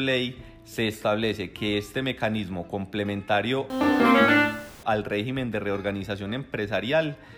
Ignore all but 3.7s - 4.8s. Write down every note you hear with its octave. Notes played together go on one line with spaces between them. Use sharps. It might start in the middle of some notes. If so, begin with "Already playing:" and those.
Already playing: C4
A#3 D4
B3
A#3 C4
A2 C#4
D4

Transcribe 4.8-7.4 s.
al régimen de reorganización empresarial